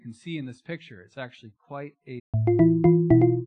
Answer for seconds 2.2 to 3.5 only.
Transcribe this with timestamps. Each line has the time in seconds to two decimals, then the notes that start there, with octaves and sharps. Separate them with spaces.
2.34 A2
2.47 F4
2.59 E3 E4
2.84 E3 F4
3.10 B2 E4
3.22 F4